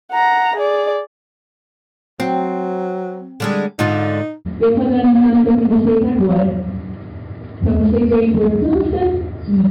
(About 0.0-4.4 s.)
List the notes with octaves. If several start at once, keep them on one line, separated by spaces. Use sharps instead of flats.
F#5 A#5
G#4 D5
F#3 C4
D3 G3 G#3
G#2 D3 D#4 F4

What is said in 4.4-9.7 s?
Eu vou fazer uma com vocês agora, para vocês verem a importância